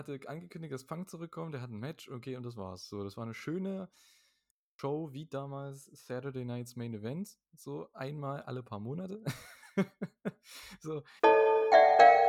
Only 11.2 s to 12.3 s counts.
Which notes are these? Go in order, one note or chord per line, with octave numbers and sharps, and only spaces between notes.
A4 C#5 D#5 A5
D5 E5 F#5 G5
A#4 D5 F5 G5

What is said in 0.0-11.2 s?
hatte angekündigt, dass Punk zurückkommt, der hat ein Match, okay, und das war's. So, das war eine schöne Show wie damals Saturday Night's Main Event, so einmal alle paar Monate. so,